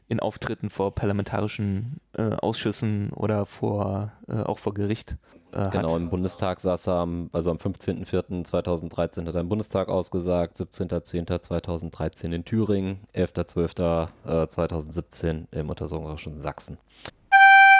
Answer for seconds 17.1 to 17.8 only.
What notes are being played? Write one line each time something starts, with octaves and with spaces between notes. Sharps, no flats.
G5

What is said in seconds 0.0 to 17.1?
in Auftritten vor parlamentarischen äh, Ausschüssen oder vor äh, auch vor Gericht äh, genau, im Bundestag saß er am, also am 15.04.2013 hat er im Bundestag ausgesagt, 17.10.2013 in Thüringen, 11.12.2017 im Untersuchungsausschuss Sachsen.